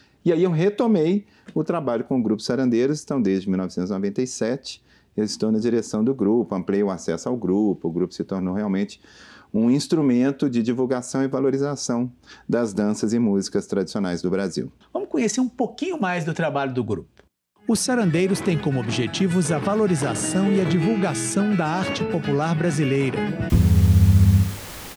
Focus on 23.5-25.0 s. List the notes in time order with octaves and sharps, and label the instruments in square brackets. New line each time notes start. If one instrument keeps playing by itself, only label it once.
[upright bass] E2 G2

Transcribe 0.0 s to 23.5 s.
E aí eu retomei o trabalho com o Grupo Sarandeiros, então desde 1997 estou na direção do grupo, ampliei o acesso ao grupo, o grupo se tornou realmente um instrumento de divulgação e valorização das danças e músicas tradicionais do Brasil. Vamos conhecer um pouquinho mais do trabalho do grupo. Os Sarandeiros têm como objetivos a valorização e a divulgação da arte popular brasileira.